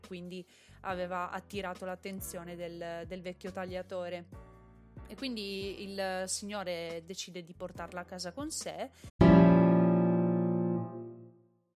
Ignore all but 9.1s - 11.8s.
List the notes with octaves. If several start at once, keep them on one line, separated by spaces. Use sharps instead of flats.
A#2 F3 G3 C#4 E4